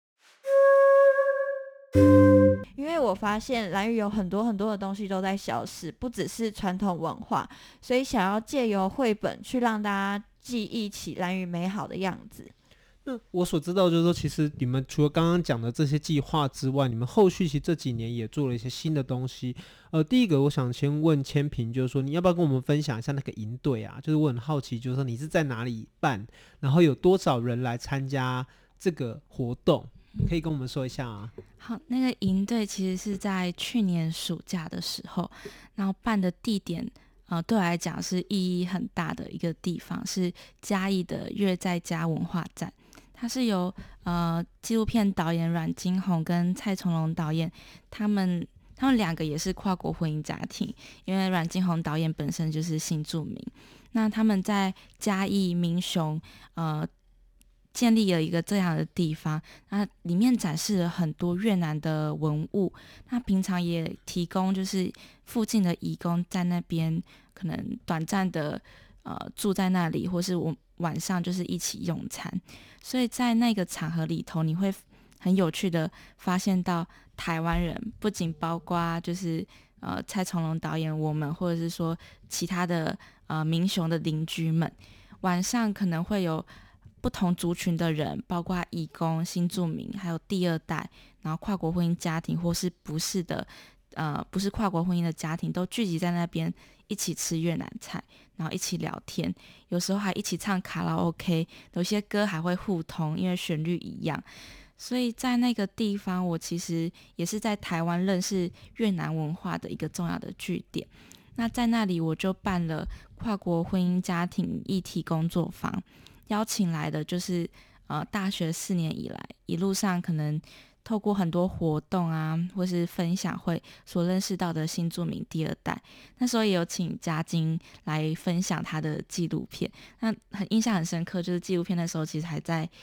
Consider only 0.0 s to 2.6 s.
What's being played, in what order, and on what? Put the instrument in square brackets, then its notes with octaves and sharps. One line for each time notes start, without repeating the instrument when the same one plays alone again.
[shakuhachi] C#5
[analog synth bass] G2 [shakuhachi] C5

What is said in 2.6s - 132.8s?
因为我发现兰屿有很多很多的东西都在消失，不只是传统文化，所以想要借由绘本去让大家记忆起兰屿美好的样子。我所知道就是说，其实你们除了刚刚讲的这些计划之外，你们后续其实这几年也做了一些新的东西。呃，第一个我想先问千平，就是说你要不要跟我们分享一下那个营队啊？就是我很好奇，就是说你是在哪里办，然后有多少人来参加这个活动，可以跟我们说一下啊？好，那个营队其实是在去年暑假的时候，然后办的地点。呃，对我来讲是意义很大的一个地方，是嘉义的乐在家文化站。它是由呃纪录片导演阮经宏跟蔡崇隆导演，他们他们两个也是跨国婚姻家庭，因为阮经宏导演本身就是新住民。那他们在嘉义民雄呃。建立了一个这样的地方，那里面展示了很多越南的文物。那平常也提供就是附近的移工在那边可能短暂的呃住在那里，或是我晚上就是一起用餐。所以在那个场合里头，你会很有趣的发现到台湾人，不仅包括就是呃蔡崇隆导演我们，或者是说其他的呃民雄的邻居们，晚上可能会有。不同族群的人，包括义工、新住民，还有第二代，然后跨国婚姻家庭或是不是的，呃，不是跨国婚姻的家庭，都聚集在那边一起吃越南菜，然后一起聊天，有时候还一起唱卡拉 OK，有些歌还会互通，因为旋律一样。所以在那个地方，我其实也是在台湾认识越南文化的一个重要的据点。那在那里，我就办了跨国婚姻家庭议题工作坊。邀请来的就是呃大学四年以来，一路上可能透过很多活动啊，或是分享会所认识到的新著名第二代。那时候也有请嘉金来分享他的纪录片，那很印象很深刻，就是纪录片的时候其实还在